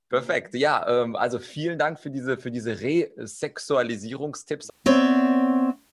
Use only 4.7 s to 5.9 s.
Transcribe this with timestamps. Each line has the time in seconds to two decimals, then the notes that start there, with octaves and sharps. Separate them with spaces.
4.86 B3 C4 C#5 D5 E5